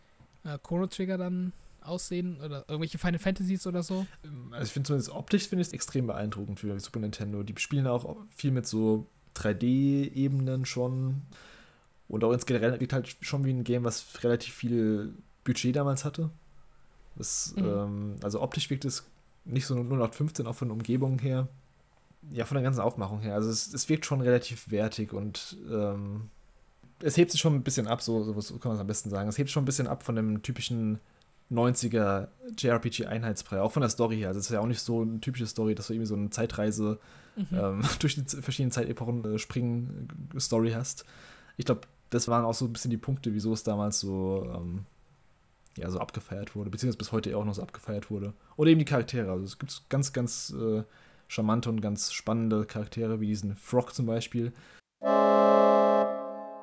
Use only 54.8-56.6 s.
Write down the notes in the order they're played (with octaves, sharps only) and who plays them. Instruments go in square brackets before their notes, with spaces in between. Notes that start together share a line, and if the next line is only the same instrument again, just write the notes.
[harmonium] G#3 C#4 C5 D5 E5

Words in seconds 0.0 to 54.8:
äh, Chrono Trigger dann aussehen oder irgendwelche Final Fantasies oder so? Also ich finde zumindest optisch finde ich es extrem beeindruckend für Super Nintendo. Die spielen auch viel mit so 3D-Ebenen schon und auch ins generell wirkt halt schon wie ein Game, was relativ viel Budget damals hatte. Das, mhm. ähm, also optisch wirkt es nicht so 0815, auch von der Umgebung her. Ja, von der ganzen Aufmachung her. Also es, es wirkt schon relativ wertig und ähm, es hebt sich schon ein bisschen ab, so, so kann man es am besten sagen. Es hebt schon ein bisschen ab von dem typischen 90er JRPG-Einheitsbrei, auch von der Story her. Also es ist ja auch nicht so eine typische Story, dass du irgendwie so eine Zeitreise mhm. ähm, durch die verschiedenen Zeitepochen äh, springen Story hast. Ich glaube, das waren auch so ein bisschen die Punkte, wieso es damals so ähm, ja, so abgefeiert wurde, beziehungsweise bis heute auch noch so abgefeiert wurde. Oder eben die Charaktere. Also es gibt ganz, ganz äh, charmante und ganz spannende Charaktere, wie diesen Frog zum Beispiel.